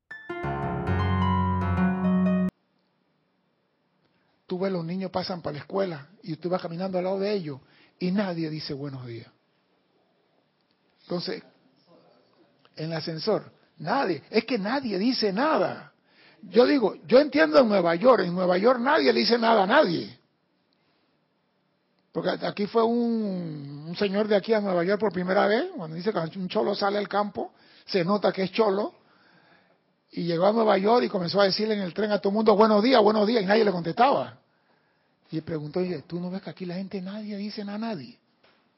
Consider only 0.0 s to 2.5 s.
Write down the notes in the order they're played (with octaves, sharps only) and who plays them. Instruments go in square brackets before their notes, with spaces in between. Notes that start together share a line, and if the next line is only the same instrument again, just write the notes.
[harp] A6
F4
C#2
F1
F#2
C6
B5
F2
F#3
D#5
D#5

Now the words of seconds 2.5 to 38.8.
Tú ves los niños pasan para la escuela y tú vas caminando al lado de ellos y nadie dice buenos días. Entonces, en el ascensor, nadie, es que nadie dice nada. Yo digo, yo entiendo en Nueva York, en Nueva York nadie le dice nada a nadie. Porque aquí fue un, señor de aquí a Nueva York por primera vez, cuando dice que un cholo sale al campo, se nota que es cholo, Y llegó a Nueva York y comenzó a decirle en el tren a todo el mundo buenos días, buenos días, y nadie le contestaba. Y preguntó, y ¿tú no ves que aquí la gente nadie dice nada a nadie?